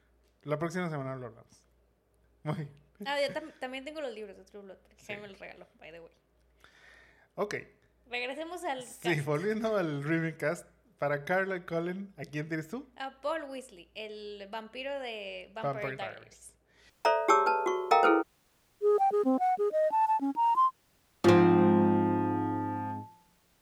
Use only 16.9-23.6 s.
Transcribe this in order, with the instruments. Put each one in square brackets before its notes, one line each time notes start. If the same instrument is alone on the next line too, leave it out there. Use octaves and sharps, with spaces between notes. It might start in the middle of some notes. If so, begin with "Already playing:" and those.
[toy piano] A4 C5 D5 E5 A#5
G4 G#4 C#5 A5 D6 E6
B4 A5
F#4 C#6
A4 A#4 D#5 F5 G5 A#5
E4 G#4 A4 B4 C5
[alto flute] G#4
G5
G#4
C4
F#5
G#4
D#5
A5
A5
C#4
A#5
C6
[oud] G#2 C4 [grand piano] F3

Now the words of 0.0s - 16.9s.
la próxima semana lo hablamos. Muy bien. Ah, yo también tengo los libros de True Blood, porque sí. me los regaló, by the way. Ok. Regresemos al. Sí, volviendo al Riven Cast. Para Carla Cullen, ¿a quién tienes tú? A Paul Weasley, el vampiro de Vampire, Diaries.